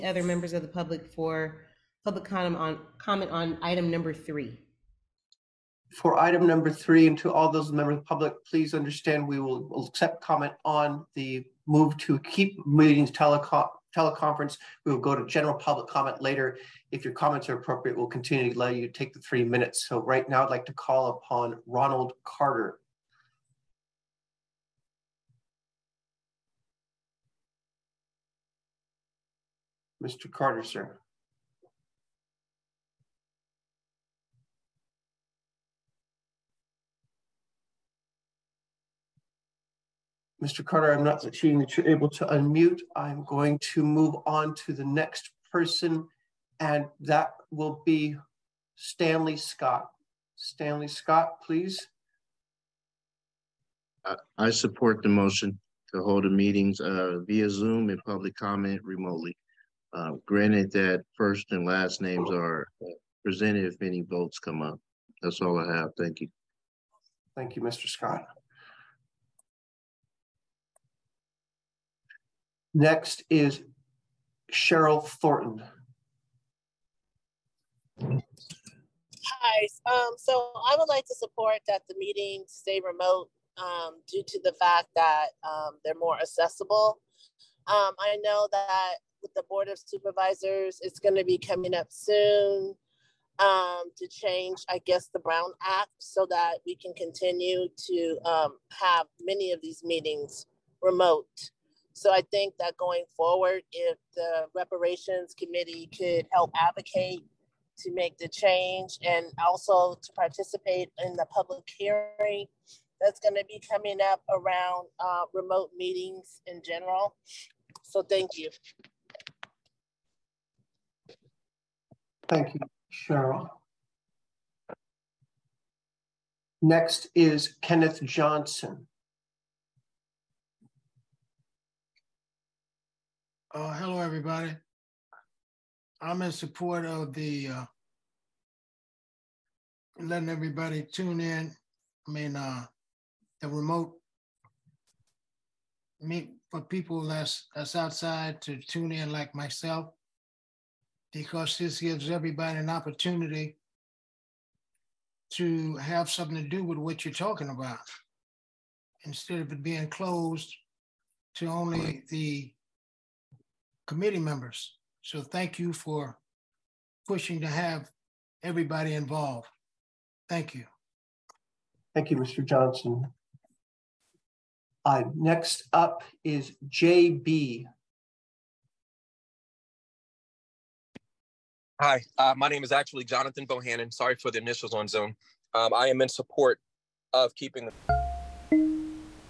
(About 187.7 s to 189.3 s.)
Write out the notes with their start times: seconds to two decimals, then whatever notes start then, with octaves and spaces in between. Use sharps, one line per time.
187.89 C2 F5
188.52 D#4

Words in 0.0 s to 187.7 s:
other members of the public for public comment on, comment on item number three? For item number three, and to all those members of the public, please understand we will accept comment on the move to keep meetings teleco- teleconference. We will go to general public comment later. If your comments are appropriate, we'll continue to allow you to take the three minutes. So right now, I'd like to call upon Ronald Carter. Mr. Carter, sir. Mr. Carter, I'm not seeing that you're able to unmute. I'm going to move on to the next person, and that will be Stanley Scott. Stanley Scott, please. I- support the motion to hold the meetings uh, via Zoom and public comment remotely. Uh, Granted that first and last names are uh, presented if any votes come up. That's all I have. Thank you. Thank you, Mr. Scott. Next is Cheryl Thornton. Hi, um, so I would like to support that the meetings stay remote, um, due to the fact that, um, they're more accessible. Um, I know that with the Board of Supervisors, it's gonna be coming up soon, um, to change, I guess, the Brown Act so that we can continue to, um, have many of these meetings remote. So I think that going forward, if the reparations committee could help advocate to make the change and also to participate in the public hearing that's going to be coming up around uh, remote meetings in general. So thank you. Thank you, Cheryl. Next is Kenneth Johnson. Uh, hello, everybody. I'm in support of the, uh, letting everybody tune in. I mean, uh, the remote meet for people that's, that's outside to tune in like myself. Because this gives everybody an opportunity to have something to do with what you're talking about. Instead of it being closed to only the committee members. So thank you for pushing to have everybody involved. Thank you. Thank you, Mr. Johnson. Uh, next up is JB. Hi, uh, my name is actually Jonathan Bohannon. Sorry for the initials on Zoom. Um, I am in support of keeping the